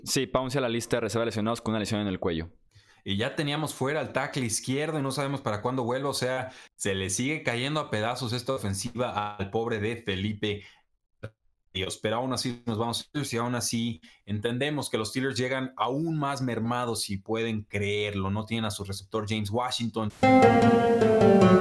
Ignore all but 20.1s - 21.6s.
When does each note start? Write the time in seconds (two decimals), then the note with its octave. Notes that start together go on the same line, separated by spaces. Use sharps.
20.23 C4
20.42 A#3
20.62 A#3
21.01 A3
21.21 G3
21.41 F#3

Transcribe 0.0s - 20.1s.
Sí, Pouncy a la lista de reserva lesionados con una lesión en el cuello y ya teníamos fuera al tackle izquierdo y no sabemos para cuándo vuelva. O sea, se le sigue cayendo a pedazos esta ofensiva al pobre de Felipe. Dios, pero aún así nos vamos y aún así entendemos que los Steelers llegan aún más mermados si pueden creerlo. No tienen a su receptor James Washington.